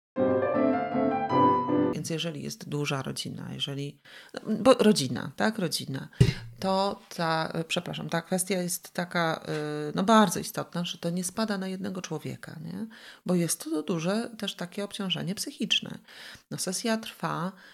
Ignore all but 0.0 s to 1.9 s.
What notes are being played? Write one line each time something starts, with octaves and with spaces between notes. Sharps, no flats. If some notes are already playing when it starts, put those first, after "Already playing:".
B2 G3 C4 C5
C5
D5
D3 A3 C4 E5
F5
D3 A3 C4 E5
G5
C3 F3 B3 D4 B5
C3 F3 B3 D4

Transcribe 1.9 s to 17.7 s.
więc jeżeli jest duża rodzina, jeżeli. Bo rodzina, tak, rodzina, to ta, przepraszam, ta kwestia jest taka y, no bardzo istotna, że to nie spada na jednego człowieka, nie? bo jest to duże też takie obciążenie psychiczne. No, sesja trwa